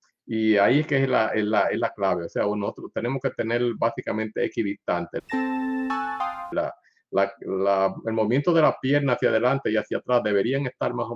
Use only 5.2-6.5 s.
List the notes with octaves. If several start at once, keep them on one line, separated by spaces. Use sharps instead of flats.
C4 A4 A5 A6 A#6 E7
G#5 A5 C#6 E6 F#6 A6
F5 G5 C6 D#6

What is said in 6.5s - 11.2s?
La, la, el movimiento de la pierna hacia adelante y hacia atrás deberían estar más o